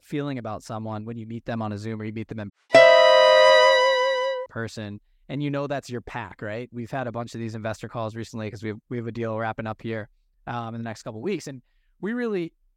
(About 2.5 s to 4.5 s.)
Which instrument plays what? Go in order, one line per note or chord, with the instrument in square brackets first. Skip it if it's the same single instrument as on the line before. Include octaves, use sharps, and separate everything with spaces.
[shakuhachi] C5 [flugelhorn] D#5 [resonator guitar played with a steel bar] E5 [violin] B5